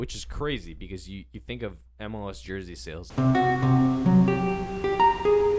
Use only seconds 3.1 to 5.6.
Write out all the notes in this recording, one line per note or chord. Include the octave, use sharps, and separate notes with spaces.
C3
F#4
C3
F#3
G4
G4
A#5
G#4